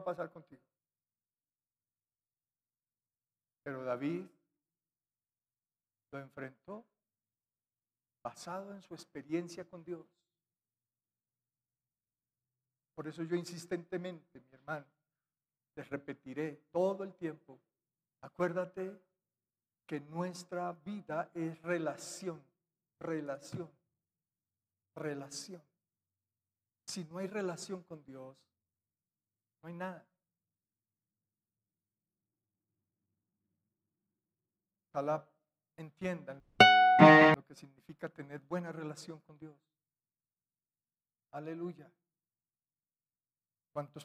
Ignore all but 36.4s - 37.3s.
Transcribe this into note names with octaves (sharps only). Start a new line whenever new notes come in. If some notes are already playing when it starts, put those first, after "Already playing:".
F#5
D#3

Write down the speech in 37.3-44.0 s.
lo que significa tener buena relación con Dios. Aleluya. ¿Cuántos